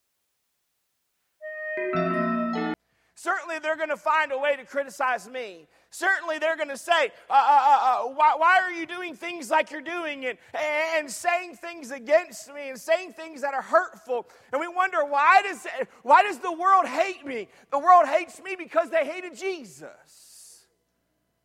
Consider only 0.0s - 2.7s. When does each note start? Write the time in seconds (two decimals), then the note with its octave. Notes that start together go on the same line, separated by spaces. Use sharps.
1.41 D#5
1.77 F#4
1.93 F3 C4 E5 E6
2.10 A#3 A#6
2.53 D#4 A4 F#5 A5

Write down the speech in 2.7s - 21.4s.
Certainly, they're going to find a way to criticize me. Certainly, they're going to say, uh, uh, uh, uh, why, why, are you doing things like you're doing? And, and saying things against me and saying things that are hurtful. And we wonder, why does, why does the world hate me? The world hates me because they hated Jesus.